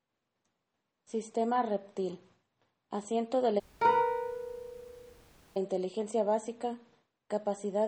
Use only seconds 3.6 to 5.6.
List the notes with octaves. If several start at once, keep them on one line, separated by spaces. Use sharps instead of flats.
A#4 B4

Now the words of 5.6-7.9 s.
inteligencia básica, capacidad